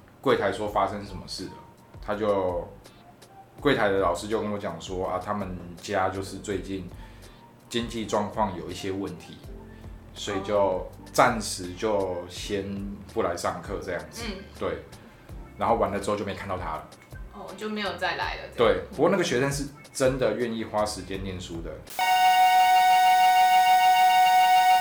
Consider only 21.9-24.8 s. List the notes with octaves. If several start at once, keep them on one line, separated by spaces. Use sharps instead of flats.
F#5 A#5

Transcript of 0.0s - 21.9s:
柜台说发生什么事了，他就柜台的老师就跟我讲说啊，他们家就是最近经济状况有一些问题，所以就暂时就先不来上课这样子，嗯，对，然后完了之后就没看到他了。哦，就没有再来了，对，不过那个学生是真的愿意花时间念书的，